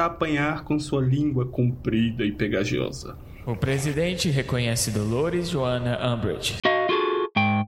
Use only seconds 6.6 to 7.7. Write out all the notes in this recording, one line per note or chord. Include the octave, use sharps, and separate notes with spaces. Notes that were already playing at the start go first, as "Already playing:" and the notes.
F#4 D#5 F5
F4 F#4 G#4 A4
G#2 G5